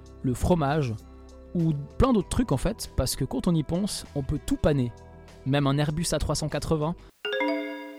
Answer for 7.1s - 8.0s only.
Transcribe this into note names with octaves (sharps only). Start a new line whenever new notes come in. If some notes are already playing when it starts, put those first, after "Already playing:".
G#4
C5
D4
E5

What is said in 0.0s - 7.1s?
le fromage, ou plein d'autres trucs en fait, parce que quand on y pense, on peut tout paner. Même un Airbus A380,